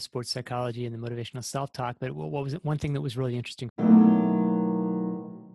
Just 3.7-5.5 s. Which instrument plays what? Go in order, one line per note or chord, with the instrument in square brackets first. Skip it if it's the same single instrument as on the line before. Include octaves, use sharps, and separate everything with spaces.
[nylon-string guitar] B2 D#3 F#3 A3 A#3 E4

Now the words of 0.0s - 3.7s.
sports psychology and the motivational self talk. But what was it, one thing that was really interesting